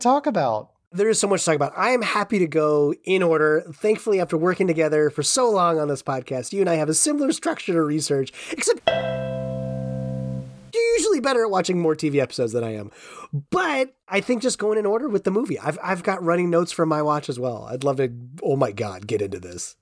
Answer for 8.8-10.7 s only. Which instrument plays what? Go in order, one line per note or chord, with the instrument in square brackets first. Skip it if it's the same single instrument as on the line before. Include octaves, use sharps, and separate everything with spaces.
[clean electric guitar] C2 A#2 C5 E5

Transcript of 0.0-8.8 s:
talk about. There is so much to talk about. I am happy to go in order. Thankfully, after working together for so long on this podcast, you and I have a similar structure to research, except